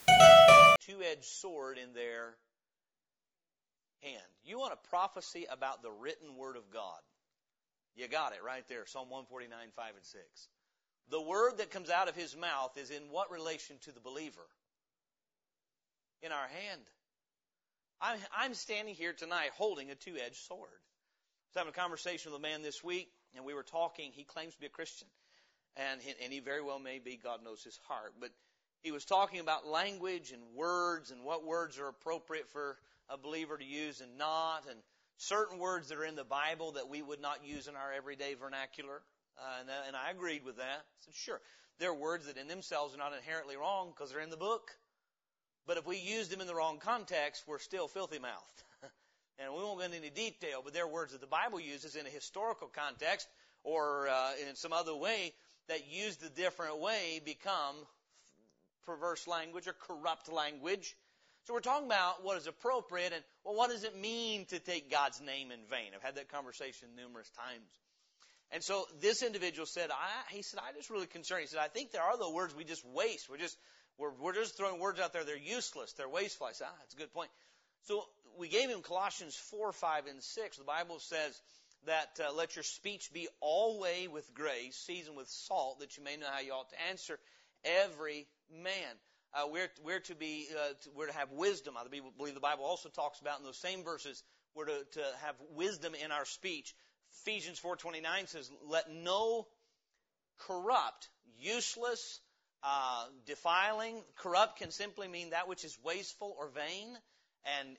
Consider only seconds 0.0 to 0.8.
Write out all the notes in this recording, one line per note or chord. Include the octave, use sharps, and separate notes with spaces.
F#5
E5
D5